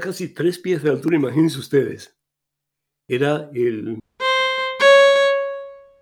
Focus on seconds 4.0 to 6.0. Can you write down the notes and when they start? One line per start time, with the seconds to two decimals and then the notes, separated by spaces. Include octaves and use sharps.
4.21 C5
4.80 C#5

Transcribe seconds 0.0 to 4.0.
casi tres pies de altura, imagínense ustedes. Era el